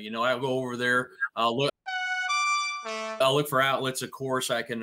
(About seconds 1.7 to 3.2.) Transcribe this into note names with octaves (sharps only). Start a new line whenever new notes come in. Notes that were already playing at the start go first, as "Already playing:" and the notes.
F#5
D6
A3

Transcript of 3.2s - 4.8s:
I'll look for outlets. Of course, I can.